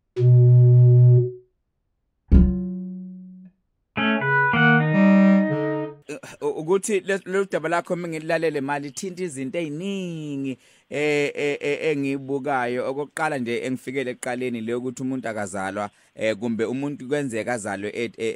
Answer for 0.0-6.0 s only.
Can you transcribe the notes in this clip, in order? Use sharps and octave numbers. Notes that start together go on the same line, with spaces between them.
B2
F#3 F4
A3 C#4
C#3 B4
D#3 A#3 F#5
D#4
G3
D3